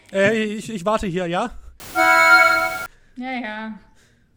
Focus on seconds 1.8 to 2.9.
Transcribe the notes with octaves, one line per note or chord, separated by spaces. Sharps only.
E4 F#5 F6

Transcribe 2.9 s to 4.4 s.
Ja, ja.